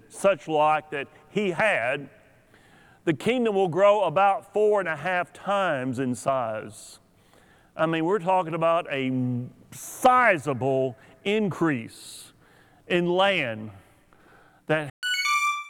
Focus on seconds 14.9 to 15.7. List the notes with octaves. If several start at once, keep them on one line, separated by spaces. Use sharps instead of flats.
F#6
C#7
D6